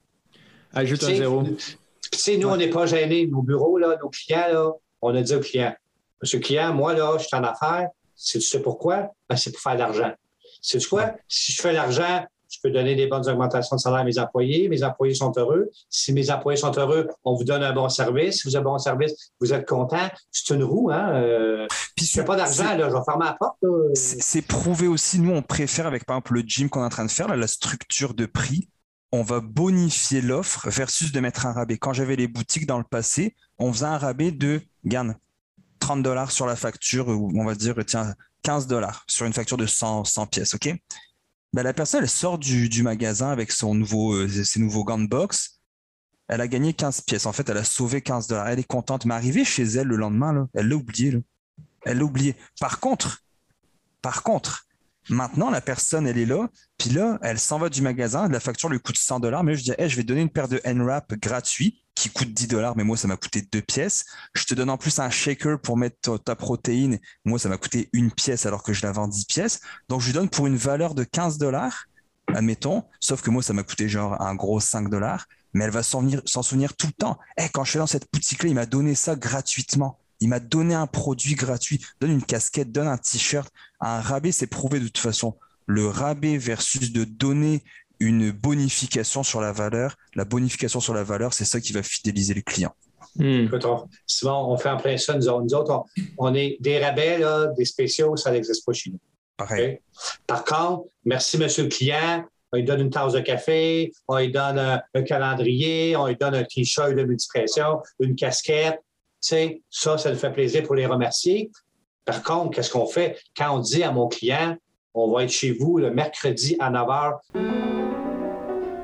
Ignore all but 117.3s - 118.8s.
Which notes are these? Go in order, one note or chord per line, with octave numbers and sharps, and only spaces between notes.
F#3 A3
B3
B3
C4
C#4
D4
D#4
F#4
F4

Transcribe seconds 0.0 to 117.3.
Ajoute un zéro. Tu sais, nous, on n'est pas gênés. Nos bureaux, là, nos clients, là, on a dit au client, Monsieur client, moi, là, je suis en affaires. Tu sais pourquoi? Ben, c'est pour faire de l'argent. C'est quoi? Si je fais l'argent, je peux donner des bonnes augmentations de salaire à mes employés. Mes employés sont heureux. Si mes employés sont heureux, on vous donne un bon service. Si vous avez un bon service, vous êtes content. C'est une roue, hein? Euh, Puis je fais pas d'argent, là, je vais fermer la porte. C'est prouvé aussi. Nous, on préfère avec, par exemple, le gym qu'on est en train de faire, là, la structure de prix on va bonifier l'offre versus de mettre un rabais. Quand j'avais les boutiques dans le passé, on faisait un rabais de, gagne 30 dollars sur la facture, on va dire, tiens, 15 dollars sur une facture de 100, 100 pièces, OK? Ben, la personne, elle sort du, magasin avec son nouveau, euh, ses nouveaux gants de boxe. Elle a gagné 15 pièces. En fait, elle a sauvé 15 dollars. Elle est contente. Mais arrivée chez elle le lendemain, là, elle l'a oublié. Là. Elle l'a oublié. Par contre, par contre, Maintenant, la personne, elle est là, puis là, elle s'en va du magasin, la facture lui coûte 100 dollars, mais je dis, je vais donner une paire de N-Wrap gratuit qui coûte 10 dollars, mais moi, ça m'a coûté deux pièces. Je te donne en plus un shaker pour mettre ta, protéine. Moi, ça m'a coûté une pièce alors que je la vends 10 pièces. Donc, je lui donne pour une valeur de 15 dollars, admettons, sauf que moi, ça m'a coûté genre un gros 5 dollars, mais elle va s'en souvenir tout le temps. Eh, quand je suis dans cette boutique-là, il m'a donné ça gratuitement. Il m'a donné un produit gratuit, donne une casquette, donne un t-shirt. Un rabais, c'est prouvé de toute façon. Le rabais versus de donner une bonification sur la valeur. La bonification sur la valeur, c'est ça qui va fidéliser les clients. Hmm. souvent, on fait un plein ça, nous, autres, on, est des rabais, des spéciaux, ça n'existe pas chez nous. Pareil. Par contre, merci, monsieur le client. On lui donne une tasse de café, on lui donne un, calendrier, on lui donne un t-shirt de multipression, une casquette sais, ça, ça nous fait plaisir pour les remercier. Par contre, qu'est-ce qu'on fait? Quand on dit à mon client, on va être chez vous le mercredi à 9 h